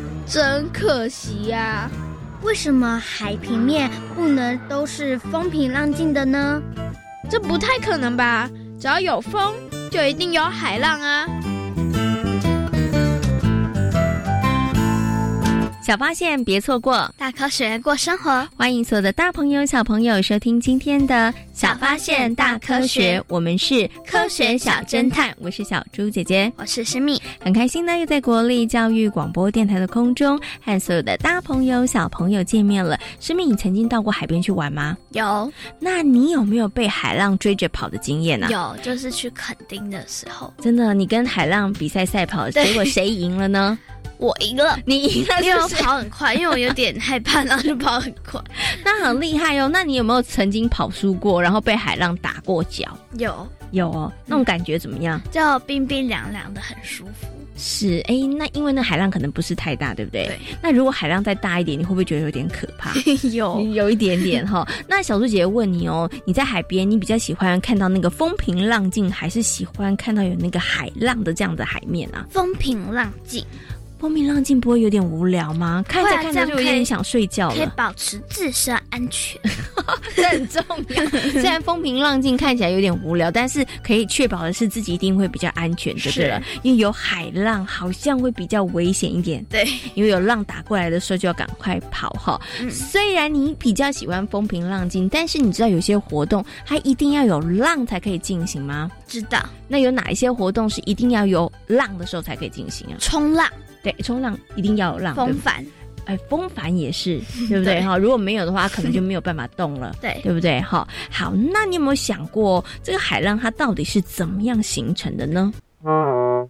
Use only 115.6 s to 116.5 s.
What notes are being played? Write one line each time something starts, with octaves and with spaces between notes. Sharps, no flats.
D#3
C#3
B2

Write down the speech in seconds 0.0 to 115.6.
真可惜呀！为什么海平面不能都是风平浪静的呢？这不太可能吧？只要有风，就一定有海浪啊！小发现，别错过大科学过生活。欢迎所有的大朋友、小朋友收听今天的《小发现大科学》，我们是科学小侦探。我是小猪姐姐，我是诗密，很开心呢，又在国立教育广播电台的空中和所有的大朋友、小朋友见面了。诗密，你曾经到过海边去玩吗？有。那你有没有被海浪追着跑的经验呢？有，就是去垦丁的时候。真的，你跟海浪比赛赛跑，结果谁赢了呢？我赢了，你赢了，因为我跑很快，因为我有点害怕，然后就跑很快。那很厉害哦。那你有没有曾经跑输过，然后被海浪打过脚？有，有哦。那种感觉怎么样？就冰冰凉凉的，很舒服。是，哎，那因为那海浪可能不是太大，对不对？对。那如果海浪再大一点，你会不会觉得有点可怕？有，有一点点哈。那小猪姐姐问你哦，你在海边，你比较喜欢看到那个风平浪静，还是喜欢看到有那个海浪的这样的海面啊？风平浪静。风平浪静不会有点无聊吗？看着看着就有点想睡觉了。可以保持自身安全，这很重要。虽然风平浪静看起来有点无聊，但是可以确保的是自己一定会比较安全，就对了。因为有海浪，好像会比较危险一点。对，因为有浪打过来的时候就要赶快跑哈。虽然你比较喜欢风平浪静，但是你知道有些活动它一定要有浪才可以进行吗？知道。那有哪一些活动是一定要有浪的时候才可以进行啊？冲浪。对，冲浪一定要有浪。风帆，哎，风帆也是，对不对？哈，如果没有的话，可能就没有办法动了， 对，对不对？哈，好，那你有没有想过，这个海浪它到底是怎么样形成的呢？